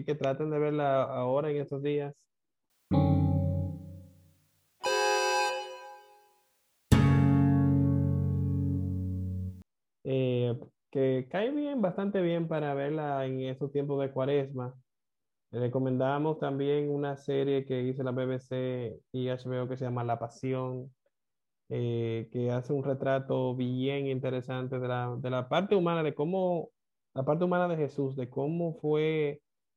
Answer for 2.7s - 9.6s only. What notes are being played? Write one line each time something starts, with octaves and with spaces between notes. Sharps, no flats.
F#2 D3 D#3 C4 C#4
F#4 G#4 C5 G#5 B5
F#2 C#3 A3 C#4